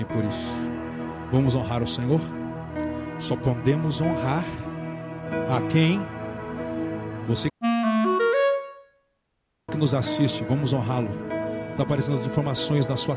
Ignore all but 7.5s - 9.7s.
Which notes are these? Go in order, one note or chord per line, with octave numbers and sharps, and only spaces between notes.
A#3
A3
F#4
A#4
C#5